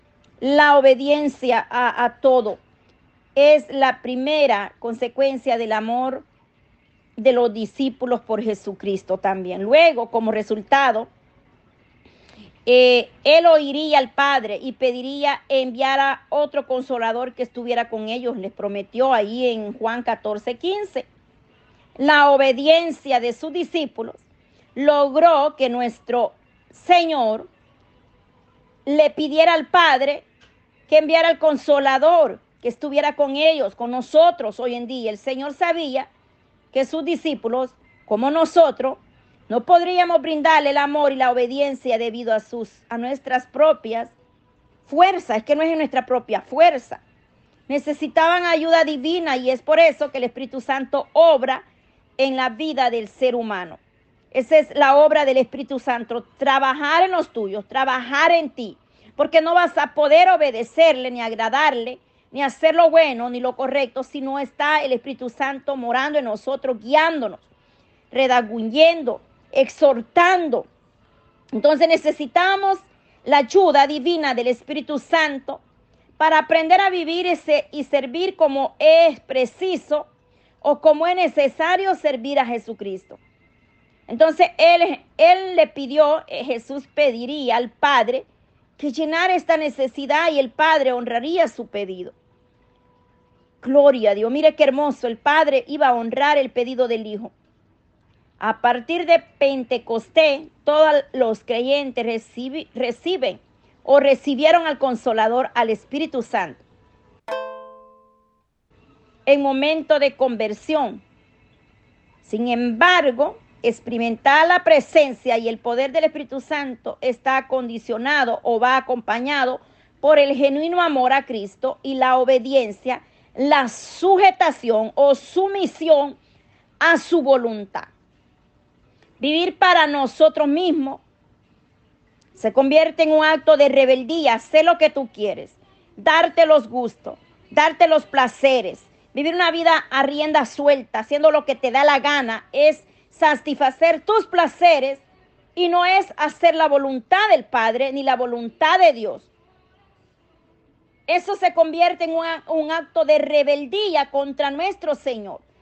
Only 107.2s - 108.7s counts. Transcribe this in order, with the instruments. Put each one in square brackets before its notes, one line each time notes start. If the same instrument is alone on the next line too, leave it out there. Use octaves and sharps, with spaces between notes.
[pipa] A3 C5